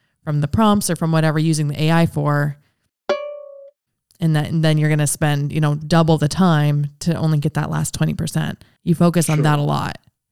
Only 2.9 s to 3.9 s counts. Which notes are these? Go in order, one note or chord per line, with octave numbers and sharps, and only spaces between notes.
C#5 D5